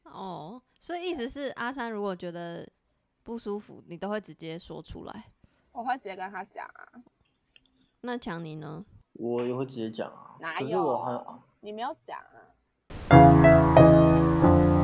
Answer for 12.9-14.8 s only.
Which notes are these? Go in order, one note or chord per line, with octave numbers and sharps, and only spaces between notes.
E2 C#3 E3 F5
E5
E2 C#3 E3 D#5
F2 D3 F3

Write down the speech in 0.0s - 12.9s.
哦，所以意思是阿三如果觉得不舒服，你都会直接说出来。我会直接跟他讲啊，那强尼呢？我也会直接讲啊。哪有我很，你没有讲啊？